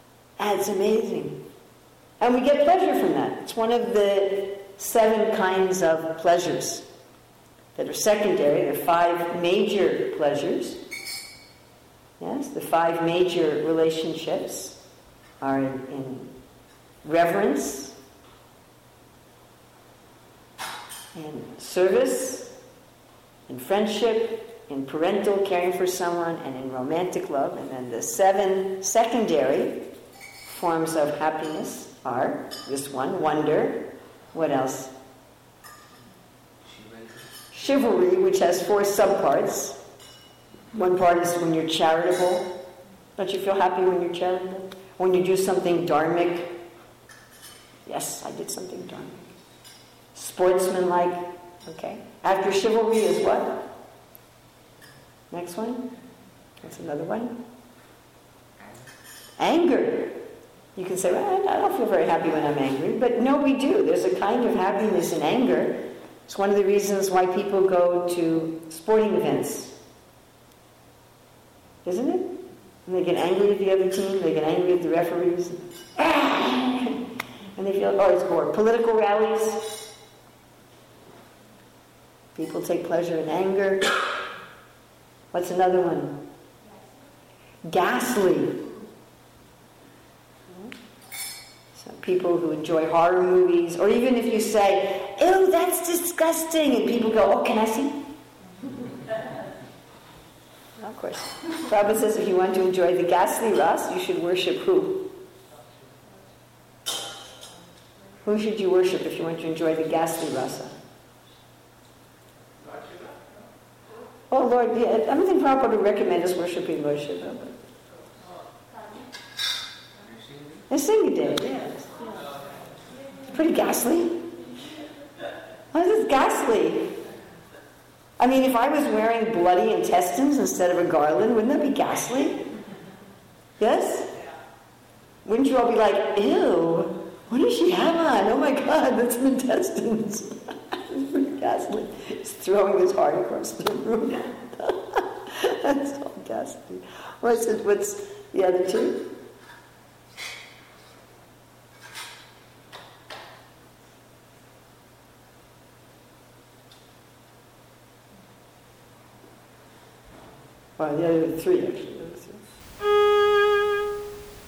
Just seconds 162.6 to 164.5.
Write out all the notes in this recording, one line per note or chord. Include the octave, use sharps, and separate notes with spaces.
G#4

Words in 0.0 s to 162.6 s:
That's amazing. And we get pleasure from that. It's one of the seven kinds of pleasures that are secondary. There are five major pleasures. Yes, the five major relationships are in, in reverence, in service, in friendship, in parental caring for someone, and in romantic love. And then the seven secondary forms of happiness are this one, wonder. What else? Chivalry, which has four subparts. One part is when you're charitable. Don't you feel happy when you're charitable? When you do something dharmic. Yes, I did something dharmic. Sportsmanlike. Okay. After chivalry is what? Next one. That's another one. Anger. You can say, well, I don't feel very happy when I'm angry. But no, we do. There's a kind of happiness in anger. It's one of the reasons why people go to sporting events. Isn't it? And they get angry at the other team, they get angry at the referees. and they feel, oh, it's bored. Political rallies. People take pleasure in anger. What's another one? Ghastly. People who enjoy horror movies, or even if you say, ew, that's disgusting, and people go, oh, can I see? of course. Prabhupada says if you want to enjoy the ghastly ras, you should worship who? Who should you worship if you want to enjoy the ghastly rasa? Oh Lord, yeah, I don't think Prabhupada would recommend us worshiping Lord Shiva. A day, yes pretty ghastly. Why is this ghastly? I mean, if I was wearing bloody intestines instead of a garland, wouldn't that be ghastly? Yes? Wouldn't you all be like, ew, what does she have on? Oh my god, that's some intestines. it's pretty ghastly. He's throwing his heart across the room. that's all ghastly. What's, it, what's the other two? Well, the other three, actually.